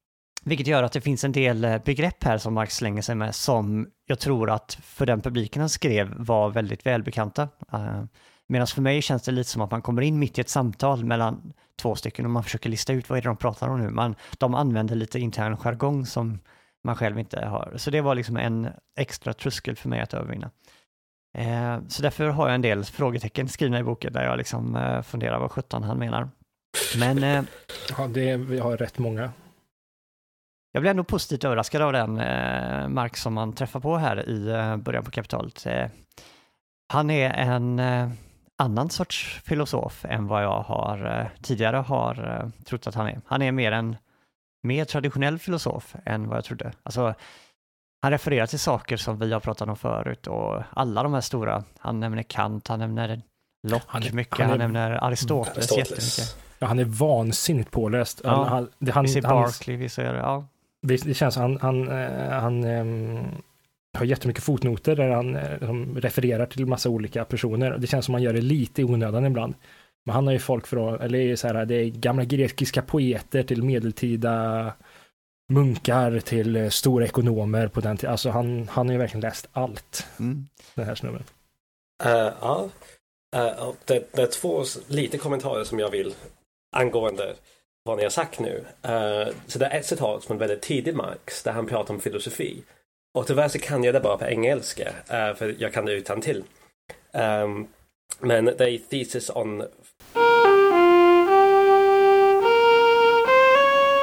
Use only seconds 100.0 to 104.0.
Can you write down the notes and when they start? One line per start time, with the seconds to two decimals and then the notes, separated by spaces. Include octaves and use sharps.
100.17 A#4
100.45 G4
100.73 F4
101.30 G4
102.42 A#4
103.27 C5
103.55 C#5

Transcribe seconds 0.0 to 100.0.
vilket gör att det finns en del eh, begrepp här som Marx slänger sig med som jag tror att för den publiken han skrev var väldigt välbekanta. Uh, Medan för mig känns det lite som att man kommer in mitt i ett samtal mellan två stycken och man försöker lista ut vad är det de pratar om nu. Man, de använder lite intern jargong som man själv inte har. Så det var liksom en extra tröskel för mig att övervinna. Uh, så därför har jag en del frågetecken skrivna i boken där jag liksom uh, funderar vad sjutton han menar. Men... ja, det, vi har rätt många jag blev ändå positivt överraskad av den eh, Marx som man träffar på här i eh, början på kapitalet. Eh, han är en eh, annan sorts filosof än vad jag har eh, tidigare har eh, trott att han är. Han är mer en mer traditionell filosof än vad jag trodde. Alltså, han refererar till saker som vi har pratat om förut och alla de här stora, han nämner Kant, han nämner Locke Han är- mycket, han han, är- nämner Aristoteles, Aristoteles. jättemycket. Ja, han är vansinnigt påläst. Ja. Han, han, det, han, Vi ser han, Barkley, vi ser, ja. det, känns han, han, eh, han ehm, har jättemycket fotnoter där han eh, som refererar till massa olika personer. Det känns som han gör det lite i onödan ibland. Men han har ju folk från, eller så här, det är gamla grekiska poeter till medeltida munkar till eh, stora ekonomer på den tiden. Alltså han, han har ju verkligen läst allt, Mm. den här snubben. Eh, ja, och det, det är två lite kommentarer som jag vill angående vad ni har sagt nu. Eh, så det är ett citat från väldigt tidig Marx där han pratar om filosofi. Och tyvärr så kan jag det bara på engelska, för jag kan det utan till. men det är Thesis on